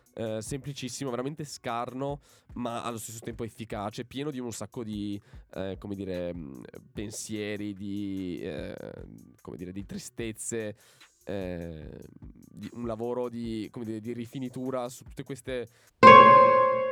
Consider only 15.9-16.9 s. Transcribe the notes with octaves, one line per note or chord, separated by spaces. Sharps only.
C5 C#5